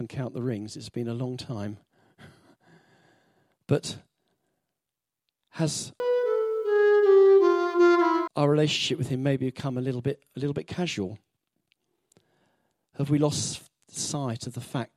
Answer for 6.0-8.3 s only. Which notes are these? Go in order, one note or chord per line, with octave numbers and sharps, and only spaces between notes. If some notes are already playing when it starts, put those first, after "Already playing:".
Already playing: B4
A4
G#4
G#4
G4
F4
F4
F4
E4